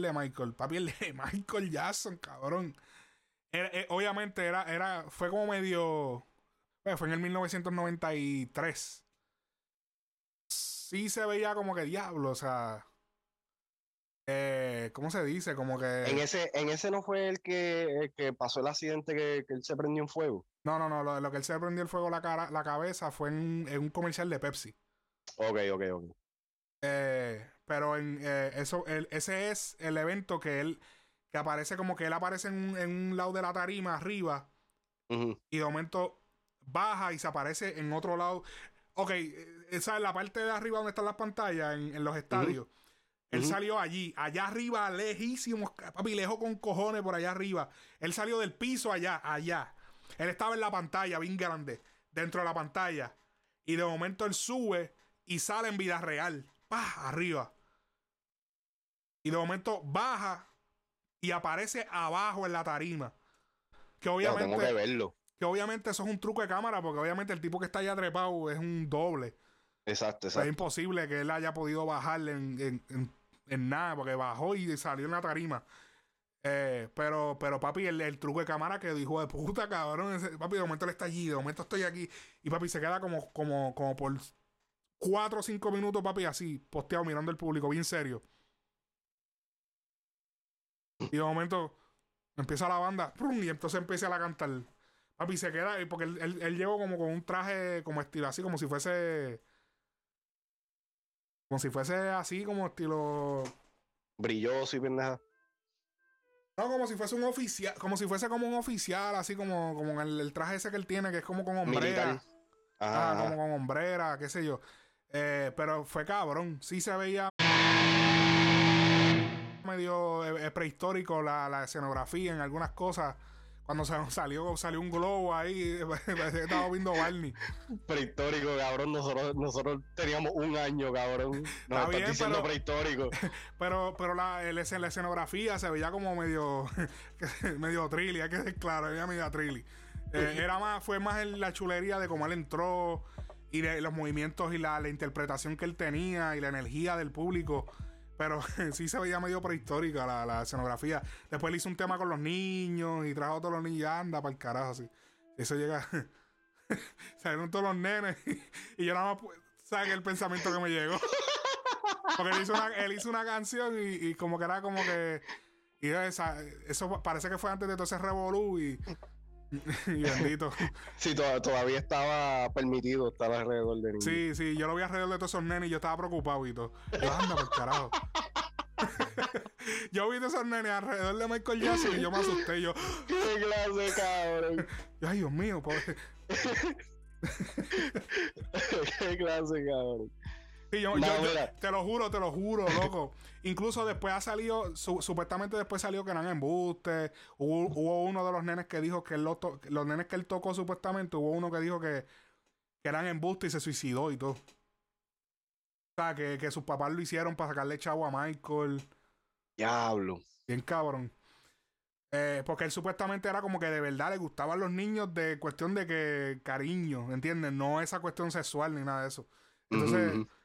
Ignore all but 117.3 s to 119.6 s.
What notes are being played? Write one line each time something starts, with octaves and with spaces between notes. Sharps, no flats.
A#2 E3